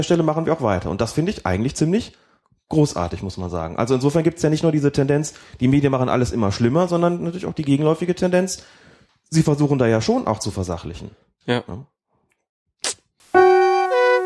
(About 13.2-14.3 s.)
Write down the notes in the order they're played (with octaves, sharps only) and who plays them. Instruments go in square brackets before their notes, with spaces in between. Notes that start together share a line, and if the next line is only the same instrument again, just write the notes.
[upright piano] F#4 [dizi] G5
[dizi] C5
B4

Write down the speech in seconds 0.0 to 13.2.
Stelle machen wir auch weiter. Und das finde ich eigentlich ziemlich großartig, muss man sagen. Also insofern gibt es ja nicht nur diese Tendenz, die Medien machen alles immer schlimmer, sondern natürlich auch die gegenläufige Tendenz, sie versuchen da ja schon auch zu versachlichen. Ja. ja.